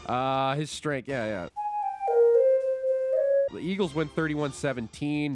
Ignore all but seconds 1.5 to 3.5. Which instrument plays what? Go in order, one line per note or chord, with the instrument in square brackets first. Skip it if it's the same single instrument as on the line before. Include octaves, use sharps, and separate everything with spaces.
[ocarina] G#5
G5
A#4
C5
C5
C5
D#5
C#5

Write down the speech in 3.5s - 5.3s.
The Eagles win 31-17.